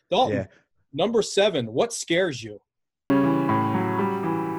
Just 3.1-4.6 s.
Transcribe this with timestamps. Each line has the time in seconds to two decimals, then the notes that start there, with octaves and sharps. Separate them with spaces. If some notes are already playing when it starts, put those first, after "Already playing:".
Already playing: C#3 G3 C#4
3.24 E3
3.49 A2
3.74 F#3
3.99 G3
4.23 E3